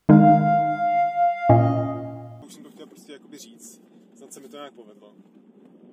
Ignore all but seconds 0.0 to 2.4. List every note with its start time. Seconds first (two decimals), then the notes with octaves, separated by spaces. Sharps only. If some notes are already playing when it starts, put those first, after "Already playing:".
0.09 D#3 G#3 D#4 F5
1.49 A#2 C#4 D#5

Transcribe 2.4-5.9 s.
už jsem to chtěl prostě jakoby říct. Snad se mi to nějak povedlo.